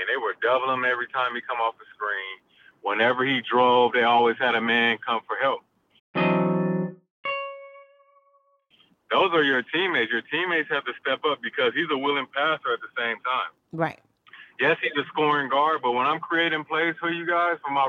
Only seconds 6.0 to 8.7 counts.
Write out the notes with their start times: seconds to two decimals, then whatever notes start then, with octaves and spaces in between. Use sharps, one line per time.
6.15 E3 F#3 C4 D4 D#5
7.25 C#5